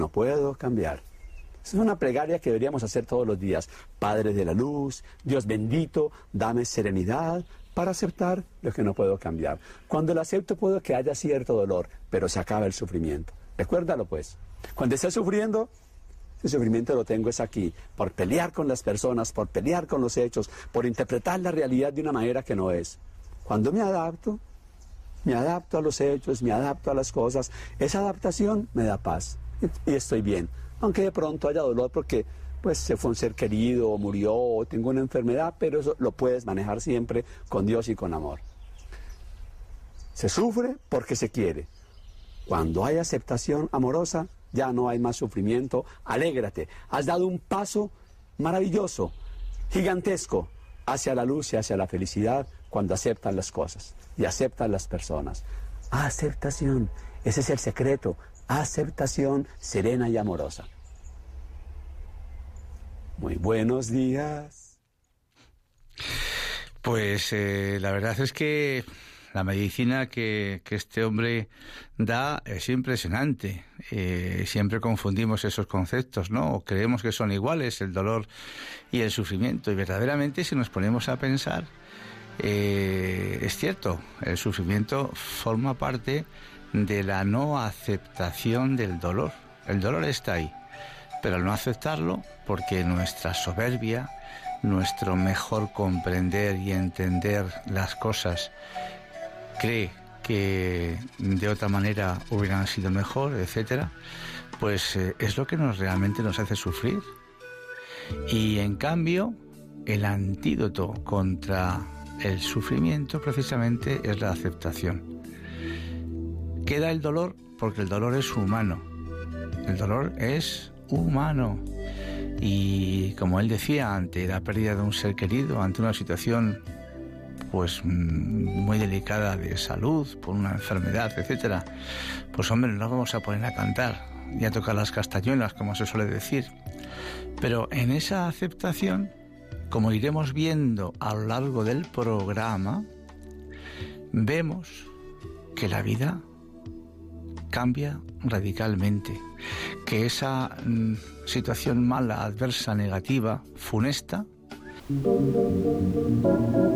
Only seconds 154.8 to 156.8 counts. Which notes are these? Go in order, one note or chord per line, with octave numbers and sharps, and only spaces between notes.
C#3
G3 A#3
C#3
G3 A#3
F#2
D3 A#3
F#2
D3 A#3
A#2
F#3 C#4 E4
A#2
F#3 C#4 E4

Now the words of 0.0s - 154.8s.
no puedo cambiar. Es una plegaria que deberíamos hacer todos los días. Padre de la luz, Dios bendito, dame serenidad para aceptar lo que no puedo cambiar. Cuando lo acepto puedo que haya cierto dolor, pero se acaba el sufrimiento. Recuérdalo pues. Cuando estés sufriendo, el sufrimiento lo tengo es aquí, por pelear con las personas, por pelear con los hechos, por interpretar la realidad de una manera que no es. Cuando me adapto, me adapto a los hechos, me adapto a las cosas, esa adaptación me da paz y estoy bien. Aunque de pronto haya dolor porque pues se fue un ser querido o murió o tengo una enfermedad, pero eso lo puedes manejar siempre con Dios y con amor. Se sufre porque se quiere. Cuando hay aceptación amorosa, ya no hay más sufrimiento. Alégrate, has dado un paso maravilloso, gigantesco, hacia la luz y hacia la felicidad cuando aceptan las cosas y aceptan las personas. Aceptación, ese es el secreto, aceptación serena y amorosa. Muy buenos días. Pues eh, la verdad es que la medicina que, este hombre da es impresionante. Eh, siempre confundimos esos conceptos, ¿no? O creemos que son iguales, el dolor y el sufrimiento. Y verdaderamente, si nos ponemos a pensar, eh, es cierto, el sufrimiento forma parte de la no aceptación del dolor. El dolor está ahí, pero al no aceptarlo, porque nuestra soberbia, nuestro mejor comprender y entender las cosas cree que de otra manera hubieran sido mejor, etcétera, pues eh, es lo que nos realmente nos hace sufrir. Y en cambio, el antídoto contra el sufrimiento precisamente es la aceptación. Queda el dolor porque el dolor es humano. El dolor es humano. Y como él decía, ante la pérdida de un ser querido, ante una situación pues mm, muy delicada de salud, por una enfermedad, etcétera, pues hombre, no vamos a poner a cantar y a tocar las castañuelas, como se suele decir. Pero en esa aceptación, como iremos viendo a lo largo del programa, vemos que la vida cambia radicalmente, que esa mm, situación mala, adversa, negativa, funesta,